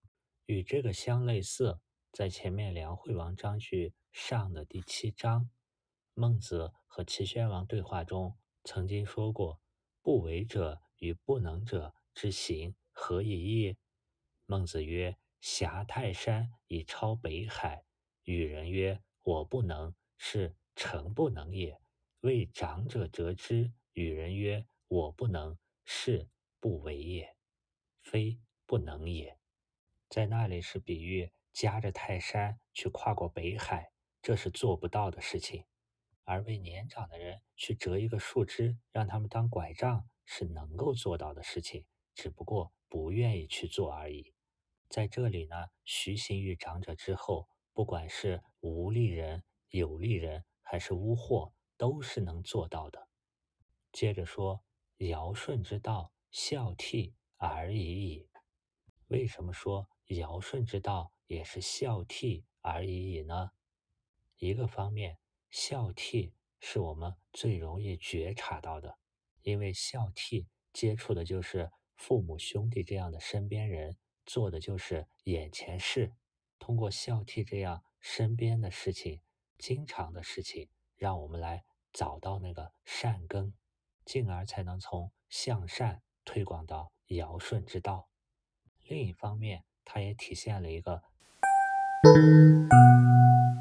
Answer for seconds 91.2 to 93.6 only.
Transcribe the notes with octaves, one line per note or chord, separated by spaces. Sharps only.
G5
D#3 A4 B4
D#3
B2 F#5